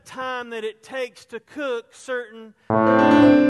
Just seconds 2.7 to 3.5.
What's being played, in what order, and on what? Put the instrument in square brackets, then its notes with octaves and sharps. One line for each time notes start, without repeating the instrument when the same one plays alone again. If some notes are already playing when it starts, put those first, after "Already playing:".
Already playing: [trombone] A2
[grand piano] C4
D4
D4
C4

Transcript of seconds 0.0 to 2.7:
time that it takes to cook certain